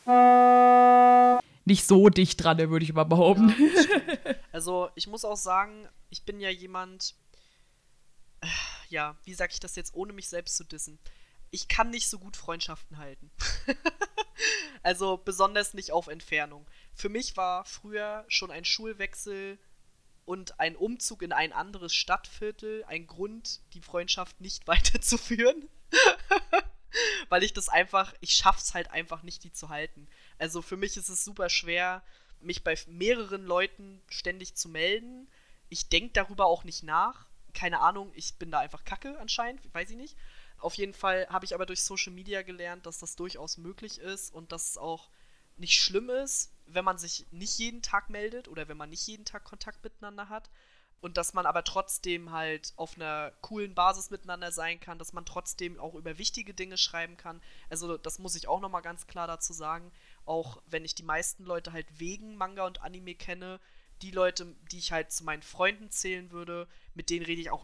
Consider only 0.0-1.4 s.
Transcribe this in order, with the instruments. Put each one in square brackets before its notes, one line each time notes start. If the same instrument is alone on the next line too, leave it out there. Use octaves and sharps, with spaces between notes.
[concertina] B3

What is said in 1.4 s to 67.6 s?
nicht so dicht dran, würde ich mal behaupten. Ja, also ich muss auch sagen, ich bin ja jemand, äh, ja, wie sage ich das jetzt, ohne mich selbst zu dissen? Ich kann nicht so gut Freundschaften halten. also besonders nicht auf Entfernung. Für mich war früher schon ein Schulwechsel und ein Umzug in ein anderes Stadtviertel ein Grund, die Freundschaft nicht weiterzuführen. Weil ich das einfach, ich schaff's halt einfach nicht, die zu halten. Also für mich ist es super schwer, mich bei mehreren Leuten ständig zu melden. Ich denke darüber auch nicht nach. Keine Ahnung, ich bin da einfach kacke anscheinend, weiß ich nicht. Auf jeden Fall habe ich aber durch Social Media gelernt, dass das durchaus möglich ist und dass es auch nicht schlimm ist, wenn man sich nicht jeden Tag meldet oder wenn man nicht jeden Tag Kontakt miteinander hat. Und dass man aber trotzdem halt auf einer coolen Basis miteinander sein kann, dass man trotzdem auch über wichtige Dinge schreiben kann. Also das muss ich auch nochmal ganz klar dazu sagen. Auch wenn ich die meisten Leute halt wegen Manga und Anime kenne, die Leute, die ich halt zu meinen Freunden zählen würde, mit denen rede ich auch